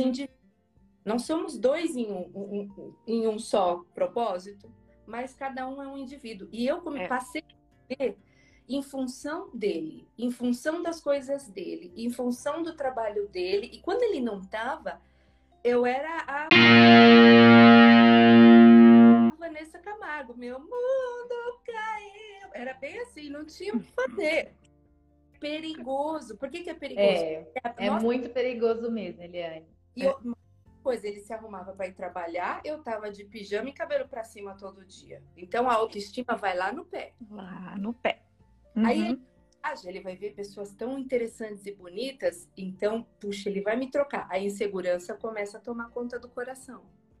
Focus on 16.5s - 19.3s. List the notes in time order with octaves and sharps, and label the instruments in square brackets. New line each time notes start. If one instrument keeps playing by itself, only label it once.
[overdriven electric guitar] A#3 F4